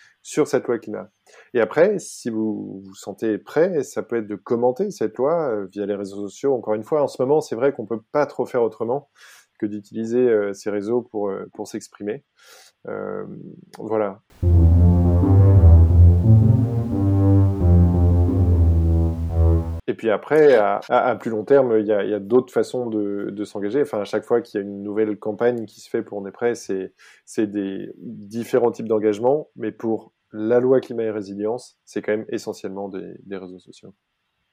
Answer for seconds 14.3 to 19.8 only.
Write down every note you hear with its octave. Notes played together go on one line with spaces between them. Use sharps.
F2
E2
F2
F2
F2
G2
G2
E2
F2
A2
C3
A#2
G2
F2
F2
F2
G2
F2
E2
E2